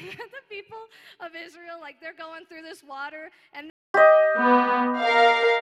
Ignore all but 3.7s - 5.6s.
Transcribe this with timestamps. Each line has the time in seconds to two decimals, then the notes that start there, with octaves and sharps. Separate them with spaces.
3.94 G4 D#5
4.39 B3
4.99 A#4 F5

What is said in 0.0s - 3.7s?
the people of Israel, like, they're going through this water, and